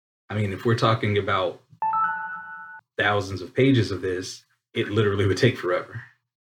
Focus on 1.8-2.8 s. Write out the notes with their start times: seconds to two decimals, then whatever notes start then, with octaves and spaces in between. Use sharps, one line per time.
1.82 A5
1.93 E6
2.04 F#6